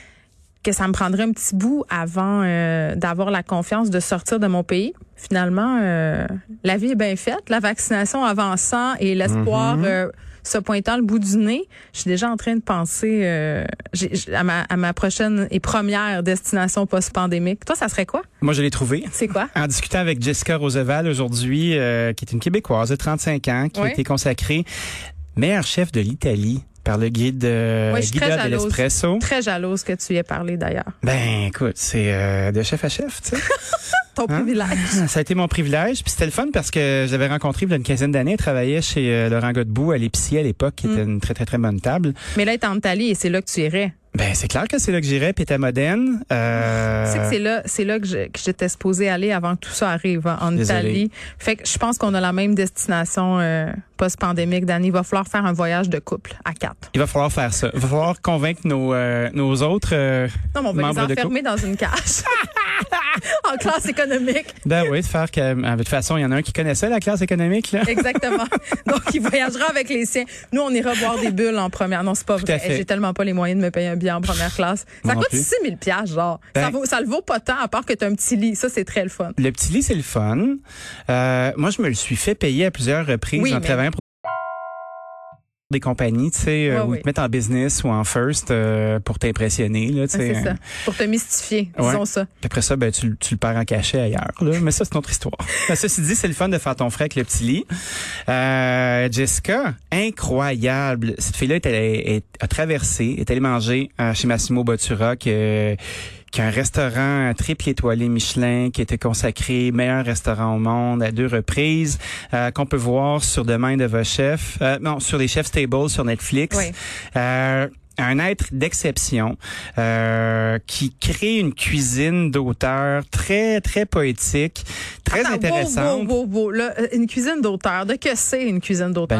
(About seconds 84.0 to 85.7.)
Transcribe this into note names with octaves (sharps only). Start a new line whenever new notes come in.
E5 F#5 B5 C6 F6